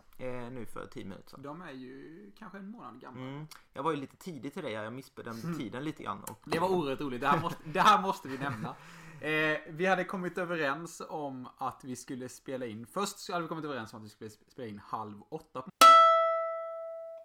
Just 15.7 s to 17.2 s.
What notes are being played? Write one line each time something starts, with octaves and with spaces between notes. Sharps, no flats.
E5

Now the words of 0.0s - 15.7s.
Eh, nu för 10 minuter sedan. De är ju kanske en månad gamla. Mm. Jag var ju lite tidig till dig här. Jag missbedömde tiden lite grann. Och, Det var oerhört roligt. Det här måste, det här måste vi nämna. Eh, vi hade kommit överens om att vi skulle spela in. Först så hade vi kommit överens om att vi skulle spela in halv åtta på